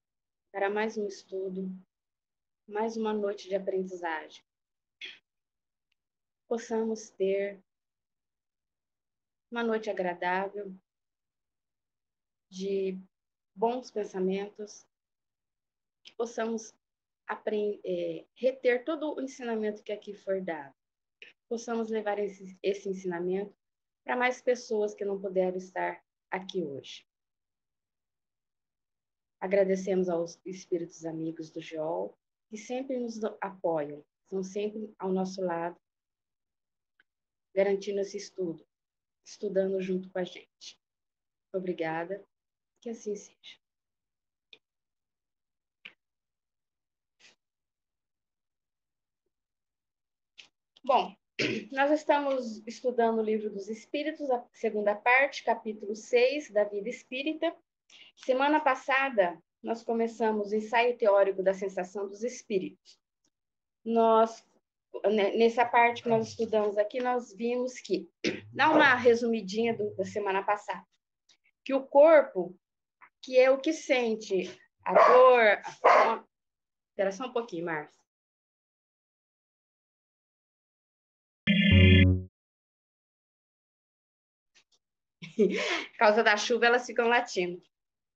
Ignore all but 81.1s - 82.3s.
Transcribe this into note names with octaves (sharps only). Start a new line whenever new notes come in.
F3 G3 G#3
F#2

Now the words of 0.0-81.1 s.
para mais um estudo, mais uma noite de aprendizagem. Possamos ter uma noite agradável, de bons pensamentos, que possamos é, reter todo o ensinamento que aqui for dado. Possamos levar esse, esse ensinamento para mais pessoas que não puderam estar aqui hoje. Agradecemos aos espíritos amigos do GEOL, que sempre nos apoiam, estão sempre ao nosso lado, garantindo esse estudo, estudando junto com a gente. Obrigada, que assim seja. Bom, nós estamos estudando o livro dos Espíritos, a segunda parte, capítulo 6 da vida espírita. Semana passada, nós começamos o ensaio teórico da sensação dos espíritos. Nós, né, nessa parte que nós estudamos aqui, nós vimos que, dá uma resumidinha do, da semana passada, que o corpo, que é o que sente a dor, a... Espera só um pouquinho, Márcia.